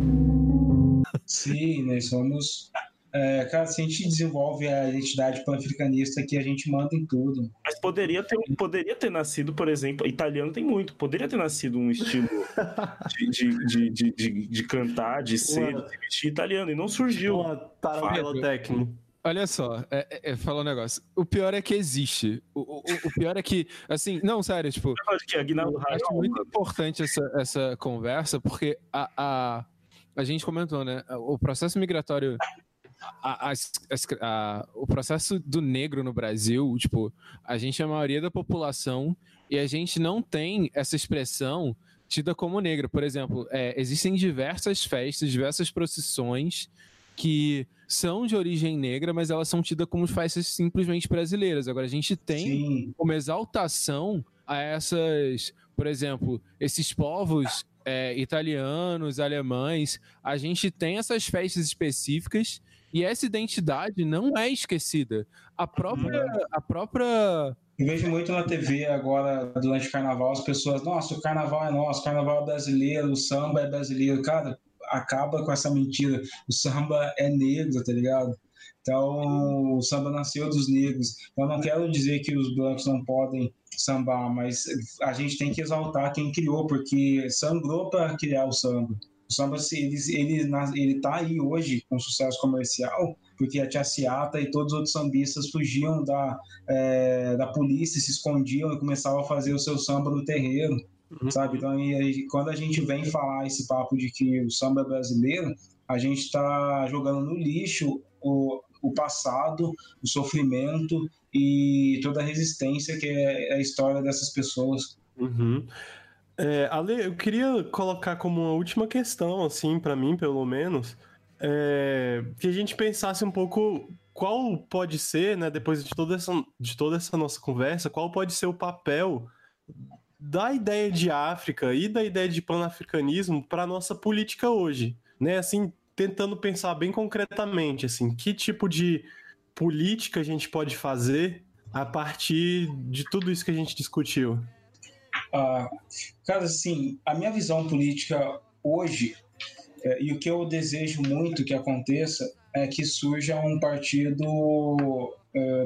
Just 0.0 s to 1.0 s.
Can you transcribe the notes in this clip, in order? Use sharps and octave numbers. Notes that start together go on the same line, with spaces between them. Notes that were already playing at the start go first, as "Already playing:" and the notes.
Already playing: C2 C3 D#3 C4
B3
C4
C#4
F#2 C#3 E3 C4